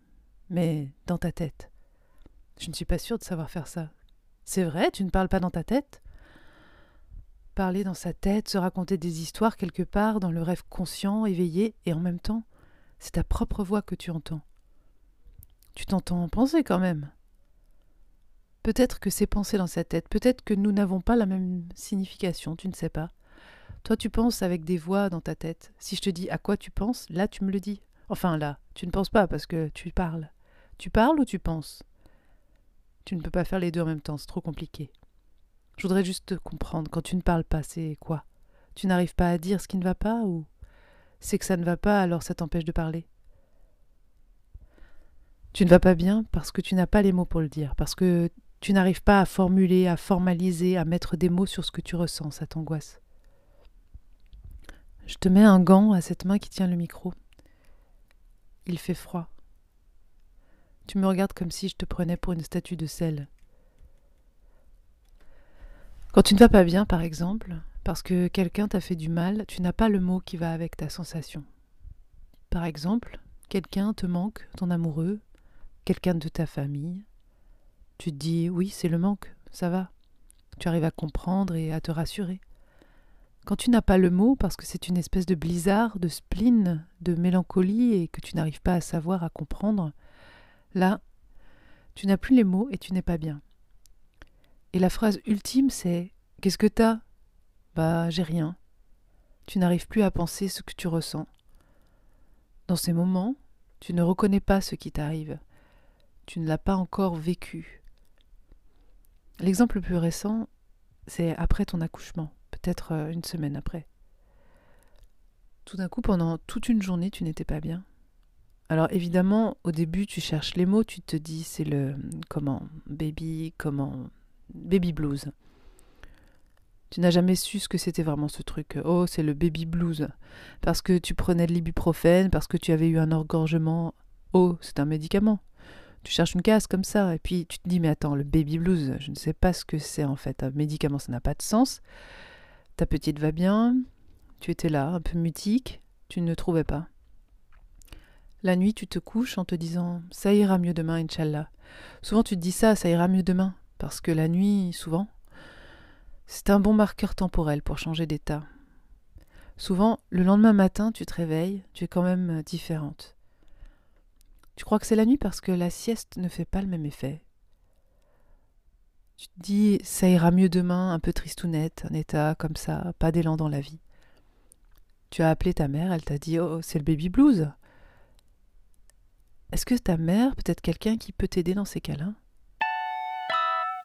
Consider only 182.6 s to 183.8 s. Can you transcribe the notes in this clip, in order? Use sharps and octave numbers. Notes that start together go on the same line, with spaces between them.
F#5 A5
E5 B5 D#6 E6 A6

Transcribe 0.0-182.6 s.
mais dans ta tête. Je ne suis pas sûre de savoir faire ça. C'est vrai, tu ne parles pas dans ta tête? Parler dans sa tête, se raconter des histoires quelque part, dans le rêve conscient, éveillé, et en même temps, c'est ta propre voix que tu entends. Tu t'entends penser quand même. Peut-être que c'est pensé dans sa tête, peut-être que nous n'avons pas la même signification, tu ne sais pas. Toi, tu penses avec des voix dans ta tête. Si je te dis à quoi tu penses, là, tu me le dis. Enfin, là, tu ne penses pas parce que tu parles. Tu parles ou tu penses? Tu ne peux pas faire les deux en même temps, c'est trop compliqué. Je voudrais juste comprendre, quand tu ne parles pas, c'est quoi? Tu n'arrives pas à dire ce qui ne va pas ou c'est que ça ne va pas, alors ça t'empêche de parler? Tu ne vas pas bien parce que tu n'as pas les mots pour le dire, parce que tu n'arrives pas à formuler, à formaliser, à mettre des mots sur ce que tu ressens, ça t'angoisse. Je te mets un gant à cette main qui tient le micro. Il fait froid. Tu me regardes comme si je te prenais pour une statue de sel. Quand tu ne vas pas bien, par exemple, parce que quelqu'un t'a fait du mal, tu n'as pas le mot qui va avec ta sensation. Par exemple, quelqu'un te manque, ton amoureux, quelqu'un de ta famille. Tu te dis oui, c'est le manque, ça va. Tu arrives à comprendre et à te rassurer. Quand tu n'as pas le mot, parce que c'est une espèce de blizzard, de spleen, de mélancolie, et que tu n'arrives pas à savoir, à comprendre, là, tu n'as plus les mots et tu n'es pas bien. Et la phrase ultime, c'est Qu'est-ce que t'as? Bah, j'ai rien. Tu n'arrives plus à penser ce que tu ressens. Dans ces moments, tu ne reconnais pas ce qui t'arrive. Tu ne l'as pas encore vécu. L'exemple le plus récent, c'est après ton accouchement, peut-être euh, une semaine après. Tout d'un coup, pendant toute une journée, tu n'étais pas bien. Alors évidemment, au début, tu cherches les mots, tu te dis c'est le comment baby, comment baby blues. Tu n'as jamais su ce que c'était vraiment ce truc. Oh, c'est le baby blues. Parce que tu prenais de l'ibuprofène, parce que tu avais eu un engorgement. Oh, c'est un médicament. Tu cherches une case comme ça, et puis tu te dis, mais attends, le baby blues, je ne sais pas ce que c'est en fait. Un médicament, ça n'a pas de sens. Ta petite va bien, tu étais là, un peu mutique, tu ne trouvais pas. La nuit, tu te couches en te disant Ça ira mieux demain, Inch'Allah. Souvent, tu te dis ça, ça ira mieux demain, parce que la nuit, souvent, c'est un bon marqueur temporel pour changer d'état. Souvent, le lendemain matin, tu te réveilles, tu es quand même différente. Tu crois que c'est la nuit parce que la sieste ne fait pas le même effet? Tu te dis, ça ira mieux demain, un peu tristounette, un état comme ça, pas d'élan dans la vie. Tu as appelé ta mère, elle t'a dit, oh, c'est le baby blues. Est-ce que ta mère peut être quelqu'un qui peut t'aider dans ces cas-là?